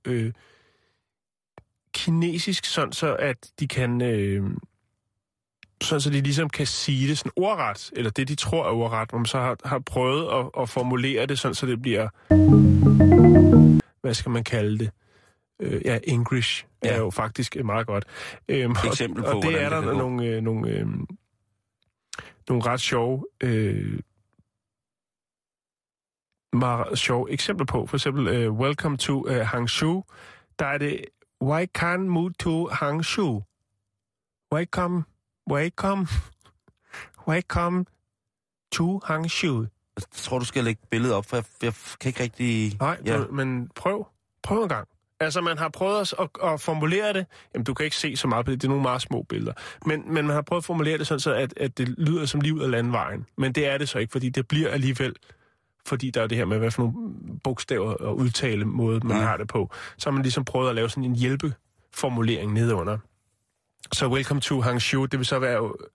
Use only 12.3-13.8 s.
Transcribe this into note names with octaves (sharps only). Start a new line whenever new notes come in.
F#2 D#4
C#3 G#3
F#2
C#3 G#3
F#2 D#4
F4
D#3 A#3
F4
F#2 D#4
D#3 A#3